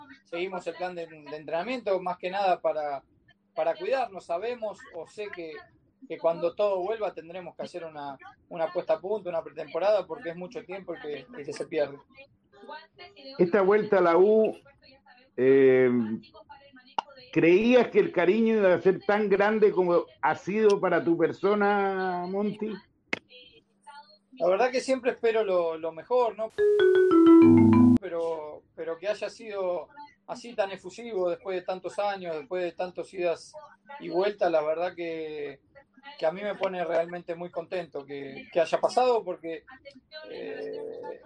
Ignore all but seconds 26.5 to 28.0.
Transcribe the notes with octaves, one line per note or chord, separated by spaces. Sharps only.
G#4
F#4
F#4
E4
E4
G#2 E3 B3
A3
B3